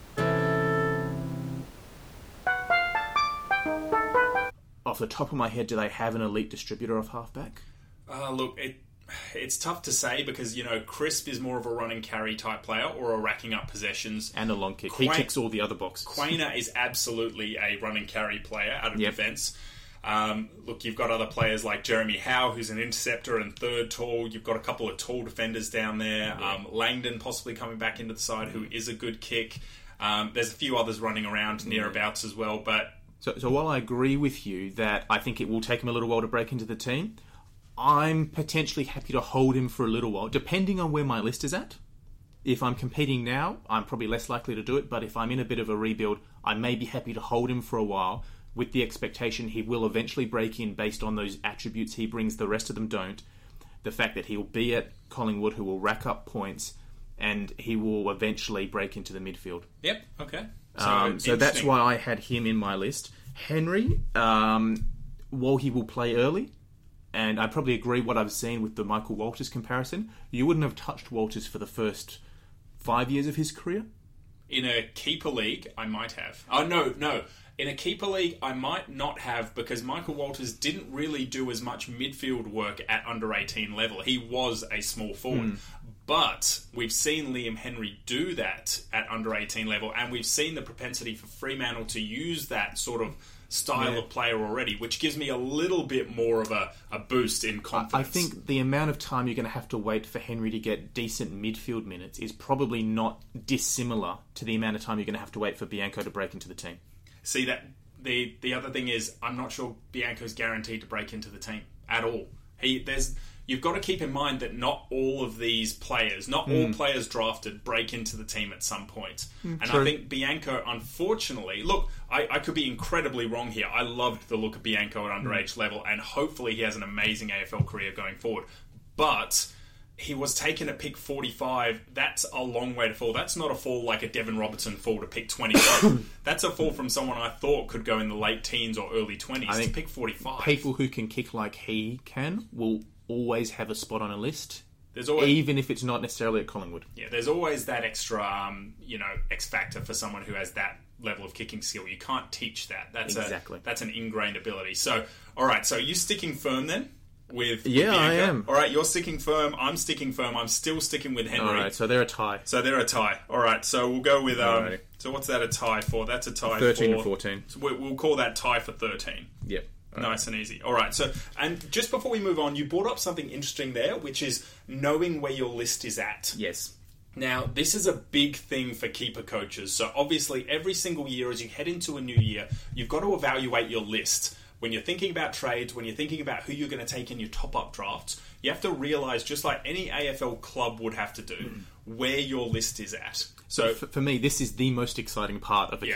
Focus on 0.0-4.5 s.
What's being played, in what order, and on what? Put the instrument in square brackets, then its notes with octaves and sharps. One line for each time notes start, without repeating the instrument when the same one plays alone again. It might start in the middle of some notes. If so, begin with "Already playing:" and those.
[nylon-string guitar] C3 E3 C#4 [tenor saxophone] A4
[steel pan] F#5
F5
A5
D6
G5
D#4
A4
B4
G5